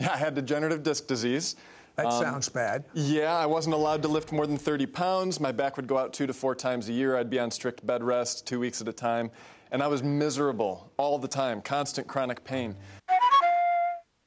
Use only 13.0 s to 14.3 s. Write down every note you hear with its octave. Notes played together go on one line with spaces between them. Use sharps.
F#5
B5
C#6
F5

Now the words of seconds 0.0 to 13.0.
I had degenerative disc disease. That Um, sounds bad. Yeah, I wasn't allowed to lift more than 30 pounds. My back would go out two to four times a year. I'd be on strict bed rest two weeks at a time. And I was miserable all the time, constant chronic pain.